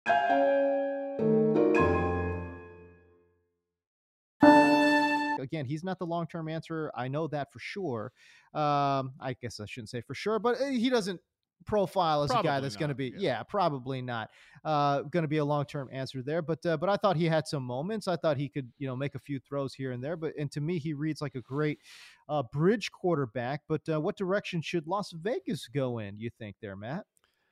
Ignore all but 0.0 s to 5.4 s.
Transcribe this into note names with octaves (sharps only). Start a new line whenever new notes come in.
F5 G#5 G6 G#6 D#7
C#4 C#5 G5
D#3 A3 D#4
D#4 F4 F#4 A#4 D5
F2 C6 G#6 D#7
D4 A5